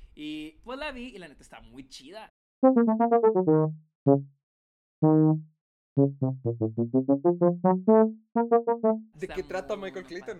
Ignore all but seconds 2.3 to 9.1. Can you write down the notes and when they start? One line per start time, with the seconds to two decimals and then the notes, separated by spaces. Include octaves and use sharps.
2.63 C4
2.76 A#3
2.87 A3
2.99 A#3
3.11 A#3
3.23 A3
3.35 F#3
3.47 D#3
4.06 C#3
5.02 D#3
5.97 C#3
6.21 C3
6.45 A#2
6.60 A2
6.77 A#2
6.93 C3
7.08 C#3
7.24 F3
7.41 F3
7.64 F#3
7.87 A3
8.35 A#3
8.51 A#3
8.67 A#3
8.83 A3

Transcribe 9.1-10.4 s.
¿De qué trata Michael Clayton?